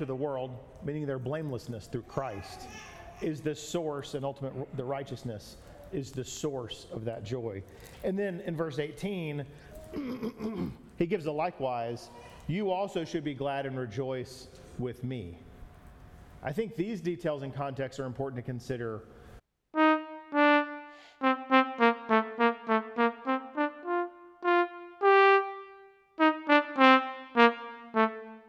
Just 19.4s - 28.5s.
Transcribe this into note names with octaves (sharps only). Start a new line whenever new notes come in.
D#4
D4
C4
C4
A#3
A3
A#3
A3
A#3
C4
D4
F4
F4
G4
D#4
D4
C4
A#3
A3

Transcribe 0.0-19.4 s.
the world, meaning their blamelessness through Christ, is the source and ultimate the righteousness is the source of that joy. And then in verse 18, he gives a likewise, you also should be glad and rejoice with me. I think these details and context are important to consider